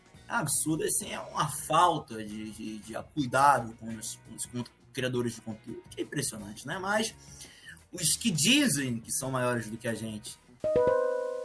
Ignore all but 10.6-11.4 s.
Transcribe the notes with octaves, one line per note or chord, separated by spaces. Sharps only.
D#5
B4
C5